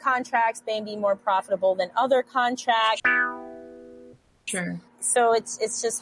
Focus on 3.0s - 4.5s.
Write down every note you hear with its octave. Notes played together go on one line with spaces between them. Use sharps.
B3 E4 G4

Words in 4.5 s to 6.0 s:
Sure. So it's it's just